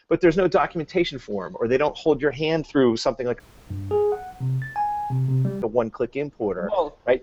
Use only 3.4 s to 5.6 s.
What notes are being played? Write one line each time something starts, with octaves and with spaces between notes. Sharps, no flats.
G2
G#4
F#5
C3
A6
G#5
C3
C3
G3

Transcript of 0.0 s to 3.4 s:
But there's no documentation for them, or they don't hold your hand through something like